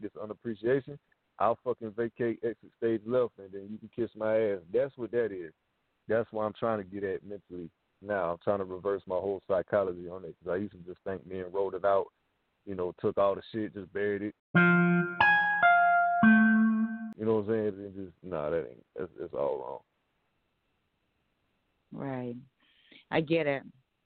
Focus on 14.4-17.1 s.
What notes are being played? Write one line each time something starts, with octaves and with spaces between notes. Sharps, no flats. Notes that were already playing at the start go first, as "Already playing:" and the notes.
F3
G#5
F5
A3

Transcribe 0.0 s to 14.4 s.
this unappreciation. I'll fucking vacate exit stage left and then you can kiss my ass. That's what that is. That's what I'm trying to get at mentally now. I'm trying to reverse my whole psychology on it because I used to just think men wrote it out you know, took all the shit, just buried it.